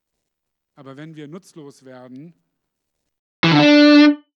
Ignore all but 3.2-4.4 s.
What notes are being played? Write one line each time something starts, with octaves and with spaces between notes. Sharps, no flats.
E3
D3
D4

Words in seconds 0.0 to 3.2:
Aber wenn wir nutzlos werden,